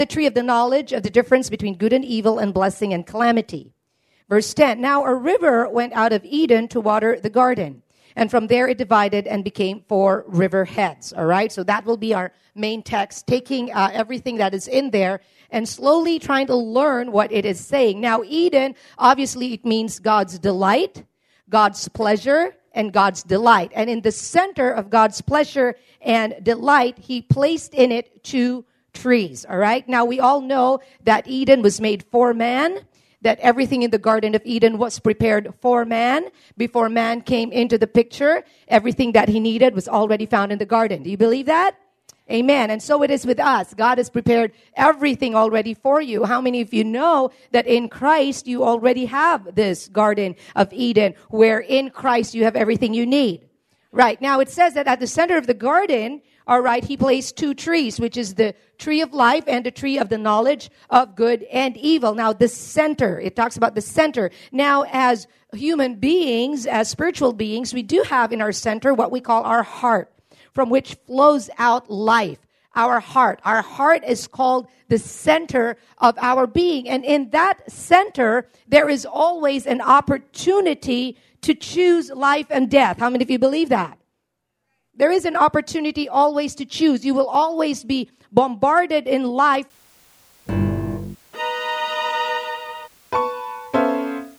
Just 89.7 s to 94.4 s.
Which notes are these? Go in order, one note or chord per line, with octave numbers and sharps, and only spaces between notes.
G1 G2 A#2 E4
B4 D#5 A#5
B4 A5 C#6
B3 C#4 A4 C5 E5 F5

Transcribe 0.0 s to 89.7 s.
the tree of the knowledge of the difference between good and evil and blessing and calamity. Verse 10 Now a river went out of Eden to water the garden. And from there it divided and became four river heads. All right. So that will be our main text, taking uh, everything that is in there and slowly trying to learn what it is saying. Now, Eden, obviously, it means God's delight, God's pleasure, and God's delight. And in the center of God's pleasure and delight, He placed in it two trees. All right. Now, we all know that Eden was made for man that everything in the Garden of Eden was prepared for man. Before man came into the picture, everything that he needed was already found in the garden. Do you believe that? Amen. And so it is with us. God has prepared everything already for you. How many of you know that in Christ you already have this Garden of Eden where in Christ you have everything you need? Right. Now it says that at the center of the garden, all right, he placed two trees, which is the tree of life and the tree of the knowledge of good and evil. Now the center, it talks about the center. Now as human beings, as spiritual beings, we do have in our center what we call our heart from which flows out life. Our heart. Our heart is called the center of our being. And in that center, there is always an opportunity to choose life and death. How many of you believe that? There is an opportunity always to choose. You will always be bombarded in life